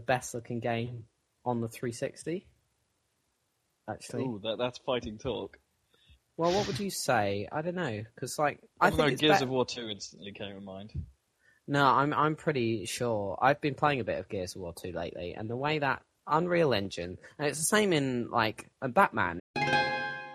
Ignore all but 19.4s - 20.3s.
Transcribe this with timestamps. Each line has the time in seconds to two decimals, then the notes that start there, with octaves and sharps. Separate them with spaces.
19.56 G#5
19.61 C6
19.67 C5
19.73 G#5